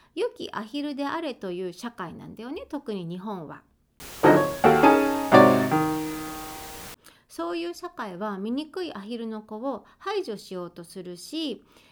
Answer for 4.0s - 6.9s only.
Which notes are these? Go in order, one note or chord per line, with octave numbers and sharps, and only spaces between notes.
G#1 D3 F3 F#3 D#4 D#5
C#5
D#2 F#4 A4 G5
C#4 D#4 G#4 G#5 A5
G#2 C3 D#4 F#4 C#5 D5
D#3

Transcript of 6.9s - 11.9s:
そういう社会は醜いアヒルの子を排除しようとするし